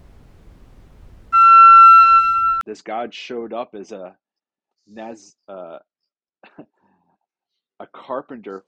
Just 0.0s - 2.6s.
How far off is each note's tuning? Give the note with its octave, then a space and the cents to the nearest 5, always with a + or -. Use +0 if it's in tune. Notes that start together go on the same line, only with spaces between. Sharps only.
E6 +40